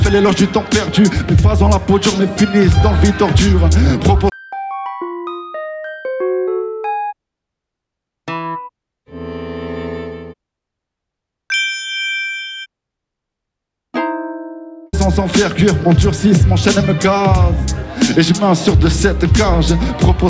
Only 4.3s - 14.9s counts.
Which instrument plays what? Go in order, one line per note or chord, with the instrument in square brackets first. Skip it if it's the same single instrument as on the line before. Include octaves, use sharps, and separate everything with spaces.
[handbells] G6
G5
C#6
B5
F4
D#6
D#5
G6
C5
F#4
A4
G#5
[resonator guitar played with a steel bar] E3
[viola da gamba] E2 C4 A4
[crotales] G6 D7 G7
[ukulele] D#4 E4 C5 A#5